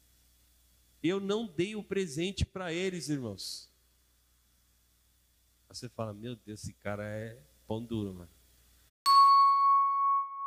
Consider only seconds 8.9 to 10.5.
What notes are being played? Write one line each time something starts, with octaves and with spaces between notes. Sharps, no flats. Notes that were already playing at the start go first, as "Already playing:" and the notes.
C#6